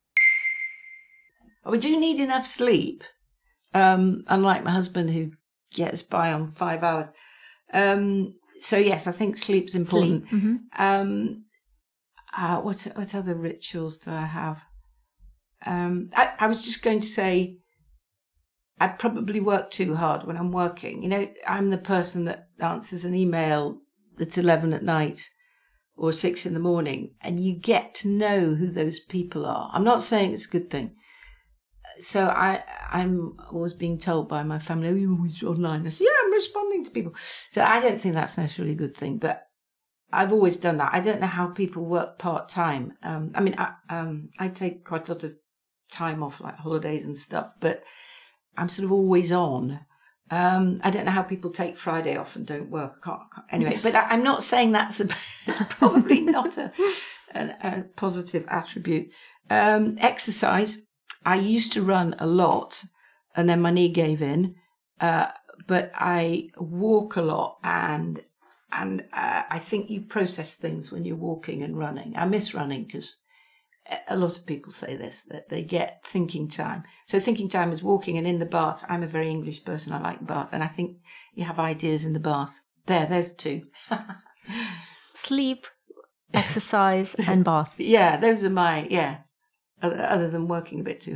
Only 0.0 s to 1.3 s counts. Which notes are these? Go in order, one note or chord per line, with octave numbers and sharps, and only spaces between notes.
C7